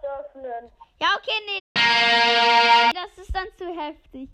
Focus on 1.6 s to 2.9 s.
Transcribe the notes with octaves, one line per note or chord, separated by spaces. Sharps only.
A#3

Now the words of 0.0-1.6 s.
öffnen. Ja, okay, nee,